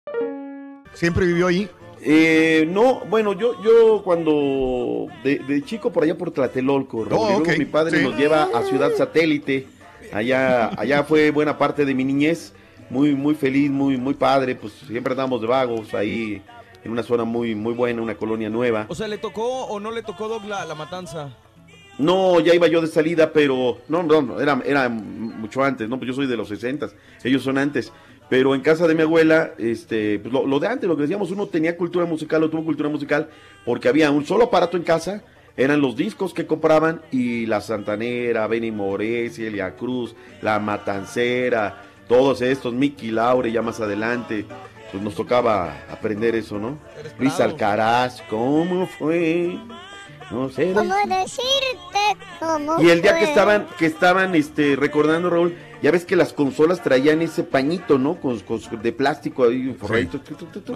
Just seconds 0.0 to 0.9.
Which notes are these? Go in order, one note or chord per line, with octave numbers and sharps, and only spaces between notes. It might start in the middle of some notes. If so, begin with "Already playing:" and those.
D5
A#4
C#4